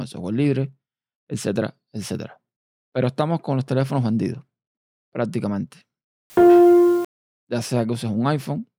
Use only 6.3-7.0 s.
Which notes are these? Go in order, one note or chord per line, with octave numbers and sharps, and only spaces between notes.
F4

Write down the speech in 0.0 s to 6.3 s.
del software libre, etcétera, etcétera. Pero estamos con los teléfonos vendidos, prácticamente.